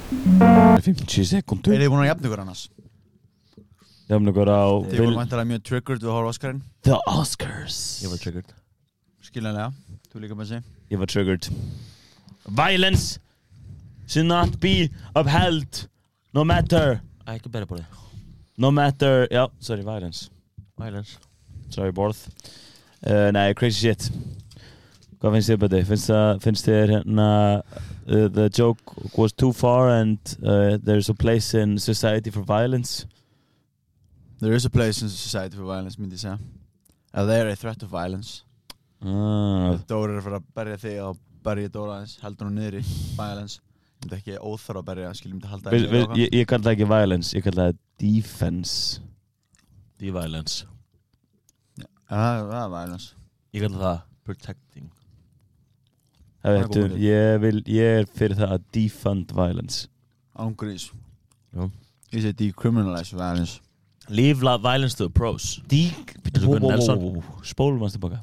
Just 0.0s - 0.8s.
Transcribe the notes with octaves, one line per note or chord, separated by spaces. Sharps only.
C4
F#3
G2 A#3
A3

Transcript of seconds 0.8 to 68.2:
er 50 sekundur. Er þið búin að jafna ykkur annars? Jáfn ykkur á Þið voru vantilega mjög triggered við að horfa Oscarinn. The Oscars. Ég var triggered. Skiljanlega, þú líka með sig Ég var triggered. Violence should not be upheld No matter. Æ, ekki bæra bóði No matter Já, sorry, violence. Violence. Sorry, borð. Uh, Nei, crazy shit. Hvað finnst þér bæti? Finnst, það, finnst þér hérna uh, The joke was too far and uh, there's a place in society for violence? There is a place in society for violence, myndi ég segja. Ef there is a threat of violence. Ah, Dóri er að fara að berja þig og berja Dóra aðeins Heldur hún niðri, violence Ég myndi ekki óþarf að berja, skiljum myndi halda við, og ég, ég kalla það ekki violence Ég kalla það defense. De-violence. Það er violence. Ég kallar það protecting. Það er góð ég, vil, ég er fyrir það að defund violence. Ángrís. Ég segi decriminalize violence. Leave la violence to the pros. Spólum hans tilbaka.